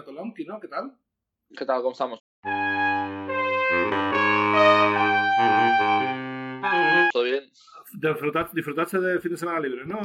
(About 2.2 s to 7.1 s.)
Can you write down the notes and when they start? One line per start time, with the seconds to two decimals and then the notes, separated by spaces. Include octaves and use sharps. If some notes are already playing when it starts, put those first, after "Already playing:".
2.44 G2 G#5
3.29 C5
3.70 F2
3.83 G#2
3.91 G2
4.11 G#2 C#5
4.54 D#5
4.95 G5
5.38 A#2
5.48 G#2
5.58 A#2
5.79 G#2
6.00 C3
6.62 G3 G#5
6.72 F3
6.82 D#3
6.92 F3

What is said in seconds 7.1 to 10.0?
¿Todo bien? Disfrutaste del fin de semana libre, ¿no?